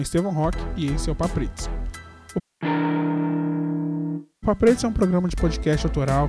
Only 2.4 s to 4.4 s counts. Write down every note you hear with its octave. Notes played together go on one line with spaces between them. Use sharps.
E3 D4 A#4